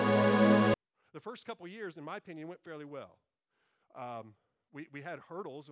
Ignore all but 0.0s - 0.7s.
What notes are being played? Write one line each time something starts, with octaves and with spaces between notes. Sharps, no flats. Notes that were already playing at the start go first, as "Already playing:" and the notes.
Already playing: A2 G#3 B3 C#5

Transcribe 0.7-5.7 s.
The first couple years, in my opinion, went fairly well. Um, we, we had hurdles.